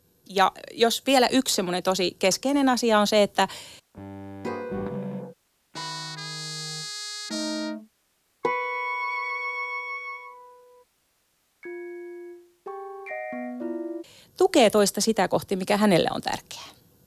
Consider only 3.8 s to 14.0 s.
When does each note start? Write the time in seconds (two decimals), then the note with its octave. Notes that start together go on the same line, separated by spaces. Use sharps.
3.97 G2
4.45 A#3 F#4 G#4 B4 C5
4.71 A1 G2 G3 F#4 G4
4.90 C#3 F#3 G3
5.75 D#3 F#4 B5
6.17 G#4
7.31 A3 D#4 A#4
8.45 B4 C#6
11.63 F4 G#6 C#7
12.66 G4 G#4 G5 C#6
13.06 D#5 F#5 A#6 C7 D7
13.32 B3
13.60 E4 F4 D5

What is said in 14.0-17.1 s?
tukee toista sitä kohti, mikä hänelle on tärkeää